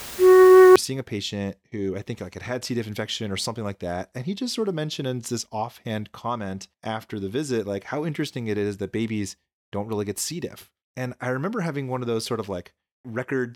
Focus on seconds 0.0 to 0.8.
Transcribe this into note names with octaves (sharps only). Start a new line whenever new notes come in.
F#4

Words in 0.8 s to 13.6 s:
seeing a patient who I think like had had C. diff infection or something like that. And he just sort of mentioned this offhand comment after the visit, like how interesting it is that babies don't really get C. diff. And I remember having one of those sort of like, record